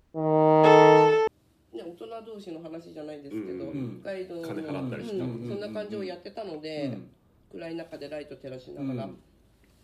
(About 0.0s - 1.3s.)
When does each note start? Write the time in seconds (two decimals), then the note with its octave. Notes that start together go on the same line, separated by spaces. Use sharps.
0.17 D#3
0.64 A4